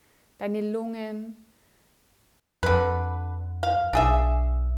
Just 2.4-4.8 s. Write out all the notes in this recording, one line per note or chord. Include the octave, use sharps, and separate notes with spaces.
F2 D3 B4
F5
B1 D4 G#4 E5